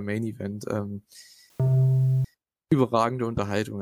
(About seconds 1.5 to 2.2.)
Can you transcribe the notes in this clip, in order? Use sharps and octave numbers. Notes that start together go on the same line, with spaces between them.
C3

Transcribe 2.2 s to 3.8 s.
überragende Unterhaltung.